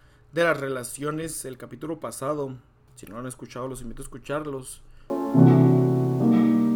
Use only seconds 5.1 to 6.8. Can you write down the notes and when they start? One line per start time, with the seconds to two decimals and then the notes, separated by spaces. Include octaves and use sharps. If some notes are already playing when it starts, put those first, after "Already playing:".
Already playing: A3 C#4 F4
5.34 C3 E3 A3 D4 F#4
6.20 G3 A#3 D#4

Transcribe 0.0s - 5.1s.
de las relaciones, el capítulo pasado, si no lo han escuchado, los invito a escucharlos.